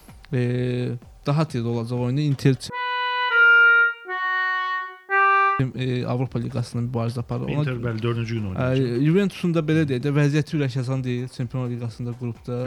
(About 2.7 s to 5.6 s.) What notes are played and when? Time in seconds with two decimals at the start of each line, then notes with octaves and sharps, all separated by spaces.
2.72 B4
3.31 A#4
4.08 F#4
5.10 G4